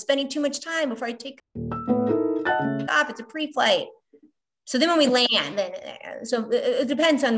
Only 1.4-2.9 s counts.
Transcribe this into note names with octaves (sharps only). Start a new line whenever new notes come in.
D#1
E6
A2 B3 B4
D#4 E4 A4 A#4
D#5 F#5 A5 F#6 A6
C#3 A3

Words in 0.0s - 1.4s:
spending too much time before I take